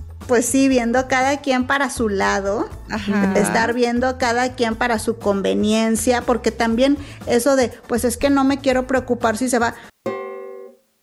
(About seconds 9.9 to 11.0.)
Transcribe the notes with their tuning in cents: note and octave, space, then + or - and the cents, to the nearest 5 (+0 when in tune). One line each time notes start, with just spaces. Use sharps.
B3 -30 G4 -25 C5 +30